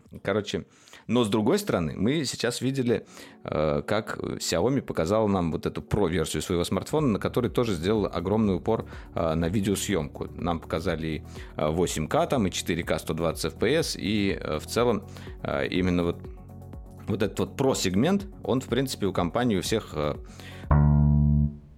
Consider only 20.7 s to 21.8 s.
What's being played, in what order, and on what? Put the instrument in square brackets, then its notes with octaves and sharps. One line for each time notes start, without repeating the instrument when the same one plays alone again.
[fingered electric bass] D2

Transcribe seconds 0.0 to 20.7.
Короче, но с другой стороны, мы сейчас видели, э, как Xiaomi показала нам вот эту Pro-версию своего смартфона, на которой тоже сделала огромный упор э, на видеосъемку. Нам показали и э, 8К, там, и 4К 120 FPS, и э, в целом э, именно вот вот этот вот про-сегмент, он, в принципе, у компании у всех э, э,